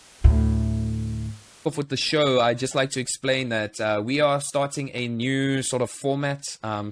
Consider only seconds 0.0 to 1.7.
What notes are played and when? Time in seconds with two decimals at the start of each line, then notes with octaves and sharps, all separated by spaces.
0.24 D2 A2